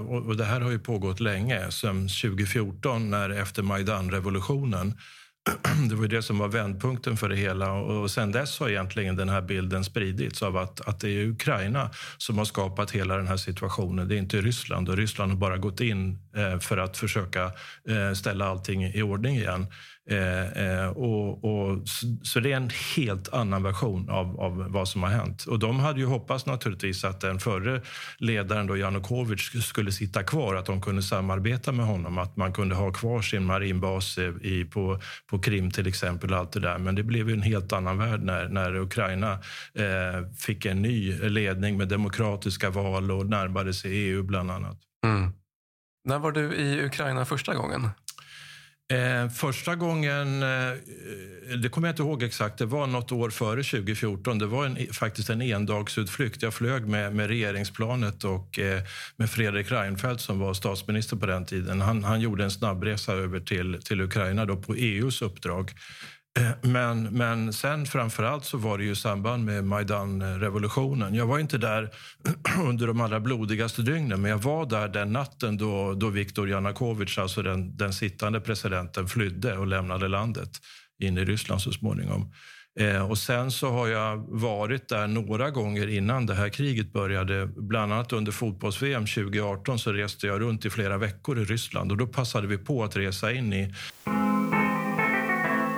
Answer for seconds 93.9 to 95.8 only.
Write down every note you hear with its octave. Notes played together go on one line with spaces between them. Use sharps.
E3 G#3 C4
E3 G#3 C4 A4
G4
E3 A3 C4 A4
G4
F#4
E3 A3 C4 E4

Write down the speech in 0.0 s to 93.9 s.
och det här har ju pågått länge, sedan 2014 när efter Majdan-revolutionen det var ju det som var vändpunkten för det hela och sen dess har egentligen den här bilden spridits av att, att det är Ukraina som har skapat hela den här situationen. Det är inte Ryssland och Ryssland har bara gått in eh, för att försöka eh, ställa allting i ordning igen. Eh, eh, och, och, så det är en helt annan version av, av, vad som har hänt. Och de hade ju hoppats naturligtvis att den förre ledaren då Janukovic skulle sitta kvar, att de kunde samarbeta med honom, att man kunde ha kvar sin marinbas eh, i, på, på Krim till exempel. allt det där. Men det blev ju en helt annan värld när, när Ukraina eh, fick en ny ledning med demokratiska val och närmade sig EU bland annat. Mm. När var du i Ukraina första gången? Eh, första gången, eh, det kommer jag inte ihåg exakt, det var något år före 2014. Det var en, faktiskt en endagsutflykt. Jag flög med, med regeringsplanet och eh, med Fredrik Reinfeldt som var statsminister på den tiden. Han, han gjorde en snabbresa över till, till Ukraina då på EUs uppdrag. Eh, men, men sen framförallt så var det ju i samband med Majdan-revolutionen. Jag var inte där under de allra blodigaste dygnen, men jag var där den natten då, då Viktor Janukovyč, alltså den, den sittande presidenten, flydde och lämnade landet in i Ryssland så småningom. Eh, och sen så har jag varit där några gånger innan det här kriget började. Bland annat under fotbolls-VM 2018 så reste jag runt i flera veckor i Ryssland och då passade vi på att resa in i,